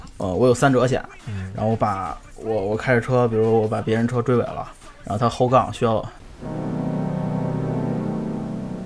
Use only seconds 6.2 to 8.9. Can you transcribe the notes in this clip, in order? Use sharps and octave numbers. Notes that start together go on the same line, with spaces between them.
B2 D#3 F#3 G3 A3 C4